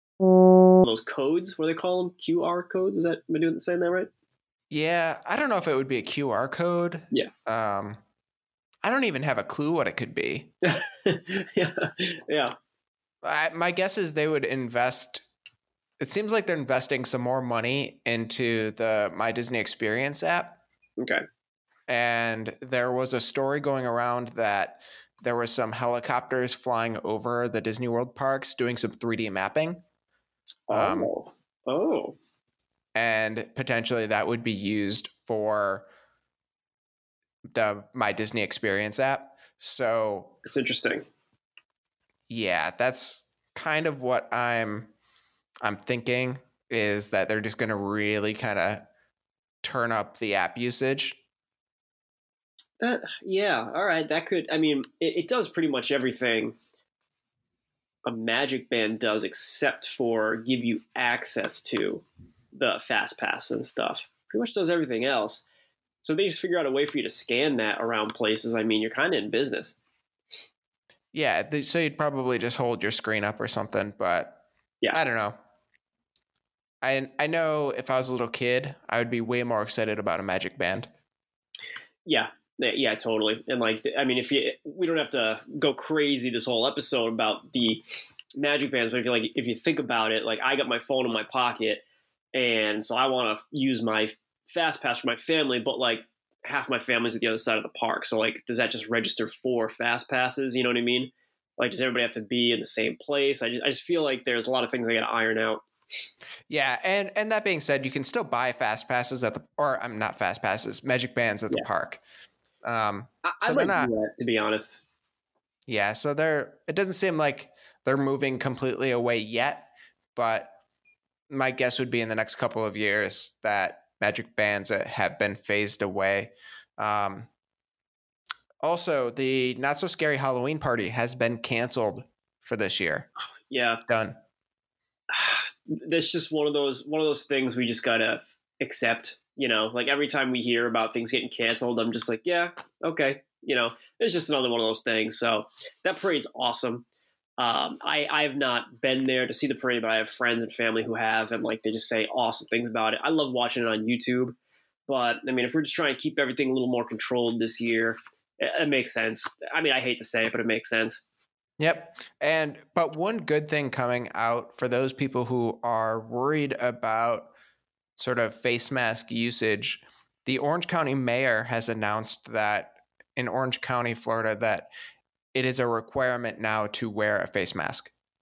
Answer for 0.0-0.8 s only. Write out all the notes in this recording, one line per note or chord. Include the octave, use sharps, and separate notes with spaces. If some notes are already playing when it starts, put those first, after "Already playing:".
F#3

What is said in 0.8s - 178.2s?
of those codes. What do they call them? QR codes? Is that am I doing saying that right? Yeah, I don't know if it would be a QR code. Yeah. Um, I don't even have a clue what it could be. yeah, yeah. I, my guess is they would invest. It seems like they're investing some more money into the My Disney Experience app. Okay. And there was a story going around that there were some helicopters flying over the Disney World parks doing some 3D mapping. Um, oh. Oh. And potentially that would be used for the My Disney Experience app. So it's interesting. Yeah, that's kind of what I'm I'm thinking is that they're just going to really kind of turn up the app usage. That yeah, all right. That could. I mean, it, it does pretty much everything a Magic Band does, except for give you access to the Fast Pass and stuff. Pretty much does everything else. So they just figure out a way for you to scan that around places. I mean, you're kind of in business. Yeah, so you'd probably just hold your screen up or something, but yeah, I don't know. I I know if I was a little kid, I would be way more excited about a Magic Band. Yeah, yeah, totally. And like, I mean, if you, we don't have to go crazy this whole episode about the Magic Bands, but if you like, if you think about it, like I got my phone in my pocket, and so I want to use my fast pass for my family, but like half my family's at the other side of the park. So like, does that just register for fast passes? You know what I mean? Like, does everybody have to be in the same place? I just, I just feel like there's a lot of things I got to iron out. Yeah, and and that being said, you can still buy fast passes at the or I'm not fast passes, magic bands at the yeah. park. Um, I, so I like not, that, to be honest. Yeah, so they're it doesn't seem like they're moving completely away yet, but my guess would be in the next couple of years that magic bands have been phased away. Um, also, the not so scary Halloween party has been canceled for this year. Yeah, it's done. That's just one of those one of those things we just gotta accept. You know, like every time we hear about things getting canceled, I'm just like, yeah, okay. You know, it's just another one of those things. So that parade's awesome. Um, I I have not been there to see the parade, but I have friends and family who have, and like they just say awesome things about it. I love watching it on YouTube. But I mean, if we're just trying to keep everything a little more controlled this year, it, it makes sense. I mean, I hate to say it, but it makes sense. Yep. And but one good thing coming out for those people who are worried about sort of face mask usage, the Orange County mayor has announced that in Orange County, Florida, that it is a requirement now to wear a face mask.